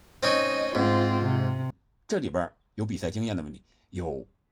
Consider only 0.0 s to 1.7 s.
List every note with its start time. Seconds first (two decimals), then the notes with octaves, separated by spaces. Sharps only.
0.23 C4 C#4 D#4 D#5
0.75 G#2 C4 F4
1.23 C3